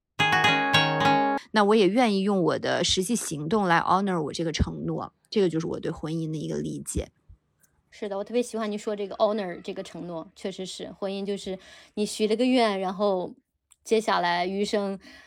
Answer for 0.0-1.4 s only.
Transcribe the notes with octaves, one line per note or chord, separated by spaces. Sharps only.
D#3 G#4
F#4
G#3 C#4 G#4
D#3 C#5
G#3 C#4